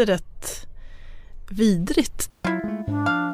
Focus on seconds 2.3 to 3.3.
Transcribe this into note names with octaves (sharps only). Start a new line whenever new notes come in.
F#3 E4 F4
G#3 A3
G#2 D4
F3 F5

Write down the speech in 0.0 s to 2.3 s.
är rätt vidrigt